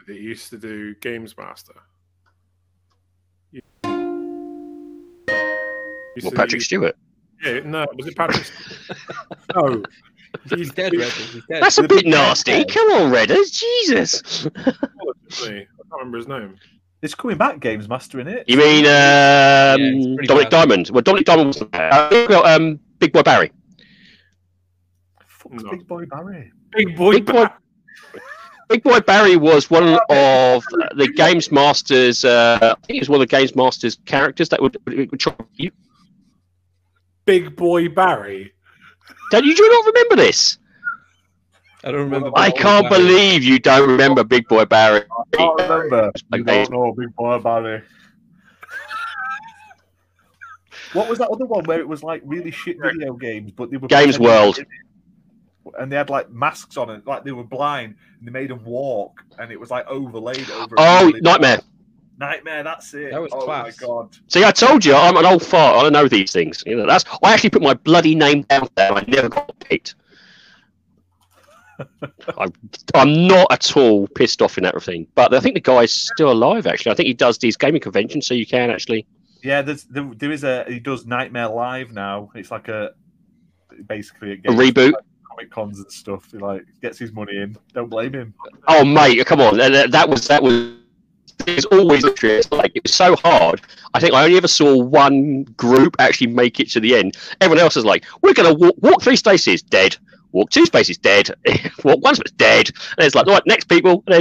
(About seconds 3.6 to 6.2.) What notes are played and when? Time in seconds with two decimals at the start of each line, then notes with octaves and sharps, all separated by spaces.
3.84 D4 F4
5.28 D#4 C5 A#6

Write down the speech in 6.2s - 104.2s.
used Well, to Patrick use- Stewart. Yeah, no, was it Patrick? no, He's dead, Red. He's dead. That's a bit nasty. head. Come on, Redders, Jesus. I can't remember his name. It's coming back, Games Master in it. You mean it's um, pretty Dominik bad. Diamond? Well, Dominik Diamond wasn't there. Uh, um, Big Boy Barry. Fuck's No. Big Boy Barry? Big boy. Big boy, Big Boy Barry was one of the Games Masters. Uh, I think he was one of the Games Masters characters that would, would, would try you. Big boy Barry. Don't you do you not remember this? I don't remember. I can't Barry. believe you don't remember Big Boy Barry. I can't remember. You don't know Big Boy Barry. What was that other one where it was like really shit video games, but they were Games World. they did it, and they had like masks on it, like they were blind, and they made them walk, and it was like overlaid over. a Oh, really- Knightmare. Knightmare. That's it. That was oh class. my god. See, I told you I'm an old fart. I don't know these things. You know, that's I actually put my bloody name down there. I never got picked. I'm, I'm not at all pissed off in that thing. But I think the guy's still alive. Actually, I think he does these gaming conventions, so you can actually. Yeah, there's there, there is a he does Knightmare Live now. It's like a basically a, A game reboot. comic cons and stuff. He like gets his money in. Don't blame him. Oh mate, come on! That- that was that was. It's always literally it's like it was so hard. I think I only ever saw one group actually make it to the end. Everyone else is like, "We're going to walk, walk three spaces, dead. Walk two spaces, dead. walk one space, dead." And it's like, right, next people. And they